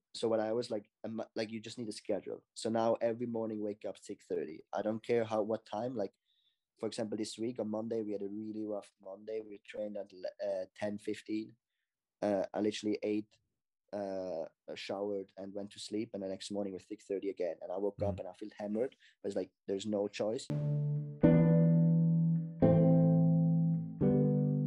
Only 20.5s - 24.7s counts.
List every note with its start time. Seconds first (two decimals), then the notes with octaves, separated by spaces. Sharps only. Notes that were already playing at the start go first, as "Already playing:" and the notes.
Already playing: D3 A3 D4
21.23 E3 B3 D4
22.62 A2 E3 A3 C4
24.01 D3 G3 B3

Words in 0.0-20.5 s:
So what I was like, like you just need a schedule. So now every morning, wake up 6.30. I don't care how, what time, like, for example, this week on Monday, we had a really rough Monday. We trained at uh, 10, 15. Uh, I literally ate uh, showered and went to sleep, and the next morning was six thirty again, and I woke mm. up and I felt hammered. But it's like there's no choice.